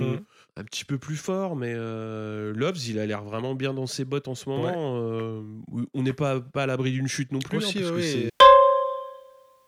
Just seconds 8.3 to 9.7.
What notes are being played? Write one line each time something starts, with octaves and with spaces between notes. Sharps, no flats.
C5 C#5 C6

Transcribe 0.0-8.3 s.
Mhm. un petit peu plus fort. Mais euh, Loves, il a l'air vraiment bien dans ses bottes en ce moment. euh, on n'est pas, pas à l'abri d'une chute non plus, Aussi, hein, parce oui, que